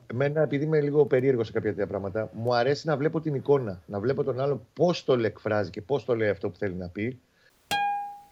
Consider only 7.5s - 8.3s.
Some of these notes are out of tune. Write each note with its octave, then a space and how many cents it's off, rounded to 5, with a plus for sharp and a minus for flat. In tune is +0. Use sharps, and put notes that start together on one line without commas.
G#5 -35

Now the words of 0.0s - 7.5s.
Εμένα, επειδή είμαι λίγο περίεργος σε κάποια τέτοια πράγματα, μου αρέσει να βλέπω την εικόνα. Να βλέπω τον άλλον πώς το εκφράζει και πώς το λέει αυτό που θέλει να πει.